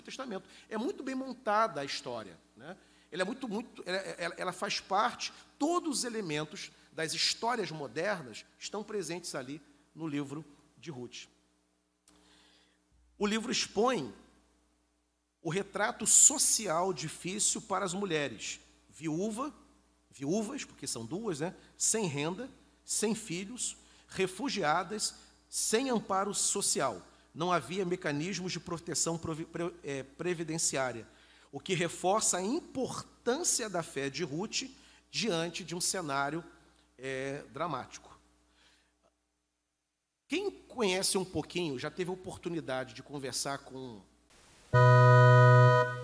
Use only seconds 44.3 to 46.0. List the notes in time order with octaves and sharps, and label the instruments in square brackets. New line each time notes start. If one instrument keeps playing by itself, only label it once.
[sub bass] B2 [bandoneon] B4 D#5